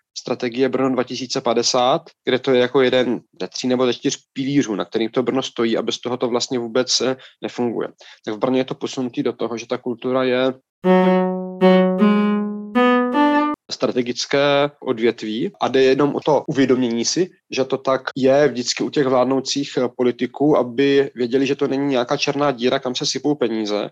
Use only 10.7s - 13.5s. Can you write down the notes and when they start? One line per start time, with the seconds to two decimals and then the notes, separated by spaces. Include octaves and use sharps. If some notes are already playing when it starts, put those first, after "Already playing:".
10.85 F#3
11.61 F#3
11.99 G#3
12.75 B3
13.13 D4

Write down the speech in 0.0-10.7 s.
strategie Brno 2050, kde to je jako jeden ze tří nebo ze čtyř pilířů, na kterým to Brno stojí a bez toho to vlastně vůbec nefunguje. Tak v Brně je to posunutý do toho, že ta kultura je